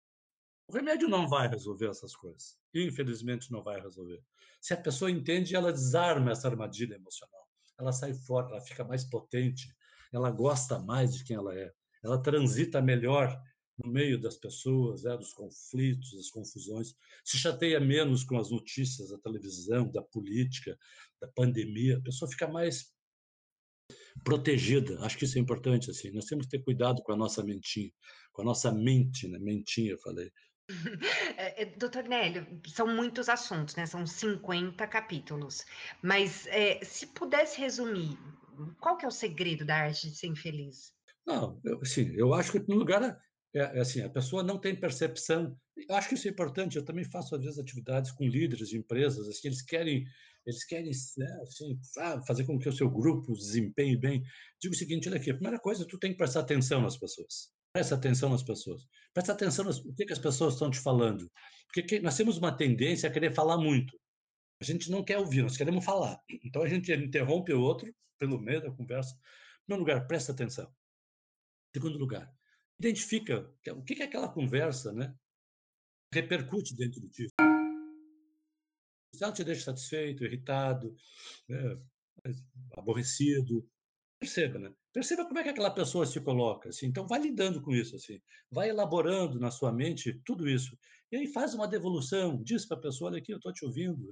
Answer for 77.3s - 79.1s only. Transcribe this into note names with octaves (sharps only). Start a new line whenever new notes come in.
D#4 F#5 F6 D7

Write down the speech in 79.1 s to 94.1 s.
Se ela te deixa satisfeito, irritado, né? aborrecido, perceba, né? Perceba como é que aquela pessoa se coloca, assim. Então, vai lidando com isso, assim. Vai elaborando na sua mente tudo isso. E aí faz uma devolução, diz para a pessoa, olha aqui, eu estou te ouvindo,